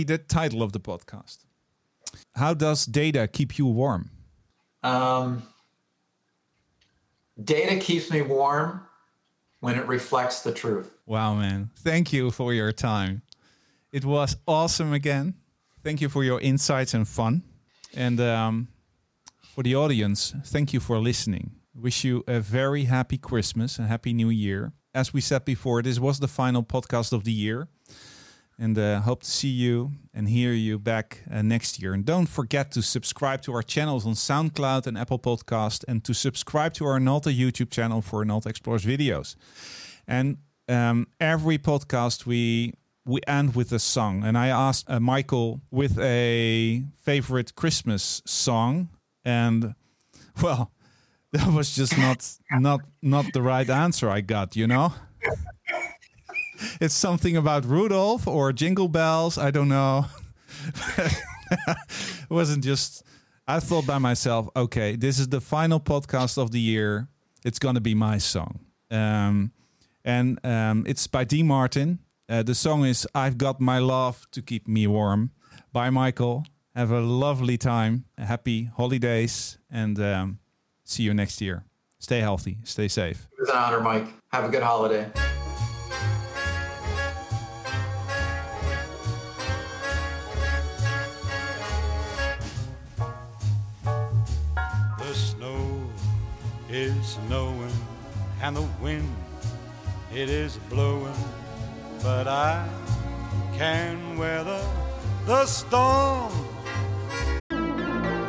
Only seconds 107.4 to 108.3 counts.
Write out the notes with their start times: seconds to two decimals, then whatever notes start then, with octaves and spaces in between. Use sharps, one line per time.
107.50 A#1 E4
107.69 A#1
107.78 F4
107.87 A#1
108.04 A#2 G4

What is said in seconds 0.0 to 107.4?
the title of the podcast. How does data keep you warm? Um, data keeps me warm when it reflects the truth. Wow, man. Thank you for your time. It was awesome again. Thank you for your insights and fun. And um, for the audience, thank you for listening. Wish you a very happy Christmas, and happy new year as we said before, this was the final podcast of the year. And uh, hope to see you and hear you back uh, next year. And don't forget to subscribe to our channels on SoundCloud and Apple Podcast, and to subscribe to our Nalta YouTube channel for Nalta Explores videos. And um, every podcast we we end with a song. And I asked uh, Michael with a favorite Christmas song, and well, that was just not not not the right answer I got. You know, it's something about Rudolph or Jingle Bells. I don't know. it wasn't just. I thought by myself, okay, this is the final podcast of the year. It's gonna be my song, um, and um, it's by D. Martin. Uh, the song is "I've Got My Love to Keep Me Warm" by Michael. Have a lovely time, happy holidays, and um, See you next year. Stay healthy. Stay safe. It was an honor, Mike. Have a good holiday. The snow is snowing and the wind it is blowing, but I can weather the storm.